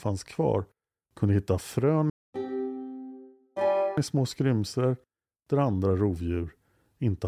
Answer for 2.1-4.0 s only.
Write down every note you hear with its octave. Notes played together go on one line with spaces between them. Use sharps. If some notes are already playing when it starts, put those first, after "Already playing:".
C4 G4
G3 F4 G4 G#5